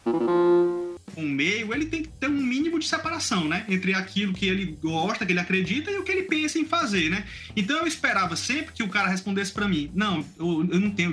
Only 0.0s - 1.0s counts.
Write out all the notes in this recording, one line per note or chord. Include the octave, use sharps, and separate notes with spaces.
A#2
E3
A#2
F3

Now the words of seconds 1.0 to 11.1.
com meio, ele tem que ter um mínimo de separação, né? Entre aquilo que ele gosta, que ele acredita e o que ele pensa em fazer, né? Então eu esperava sempre que o cara respondesse para mim, não, eu, eu, não tenho